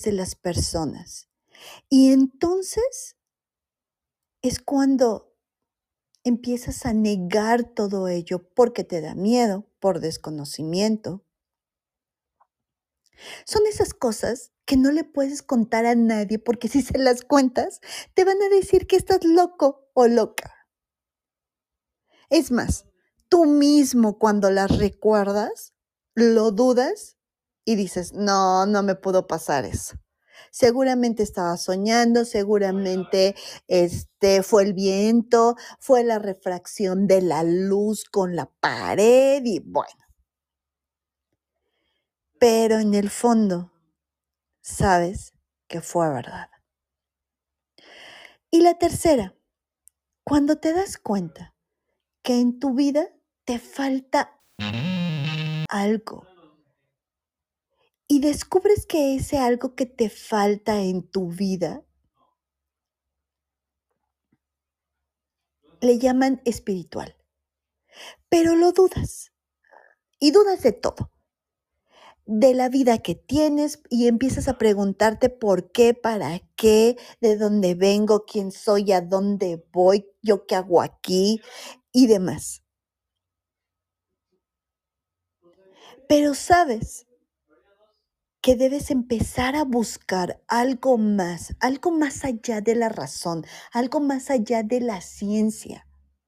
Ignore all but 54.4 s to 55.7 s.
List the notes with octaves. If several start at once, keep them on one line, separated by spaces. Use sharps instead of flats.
G#2
A#2
F#3
F3
D#3
C#3
D#3